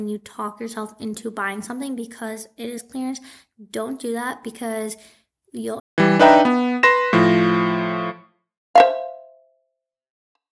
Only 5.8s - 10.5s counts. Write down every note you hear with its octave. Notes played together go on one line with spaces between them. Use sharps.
E3 G3
D4 D#4 B4 E5 G5 A#5
B3
B4 C6 A#6 E7
A2 F3
C5 E5 F5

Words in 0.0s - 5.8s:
then you talk yourself into buying something because it is clearance. Don't do that because you'll